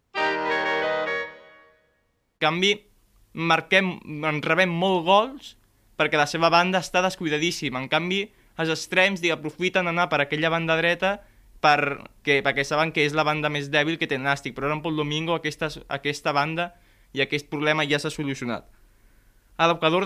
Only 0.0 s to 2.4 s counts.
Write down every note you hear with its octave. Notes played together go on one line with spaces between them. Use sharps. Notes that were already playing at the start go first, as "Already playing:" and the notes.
D#2 D#3 G3 D#4 G4
B4
A#4 C#5
A#4 C#5
B4 D#5
A#4 C#5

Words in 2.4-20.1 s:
canvi, marquem, en rebem molt gols perquè la seva banda està descuidadíssima. En canvi, els extrems digue, aprofiten anar per aquella banda dreta per, que, perquè saben que és la banda més dèbil que té Nàstic, però ara en Pol Domingo aquesta, aquesta banda i aquest problema ja s'ha solucionat. A l'equador